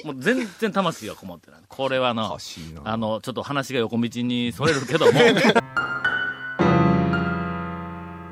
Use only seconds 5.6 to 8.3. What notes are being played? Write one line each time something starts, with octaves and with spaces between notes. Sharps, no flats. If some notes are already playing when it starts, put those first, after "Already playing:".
Already playing: C3
F6
F#6
F2 C#3 E3 G3
F6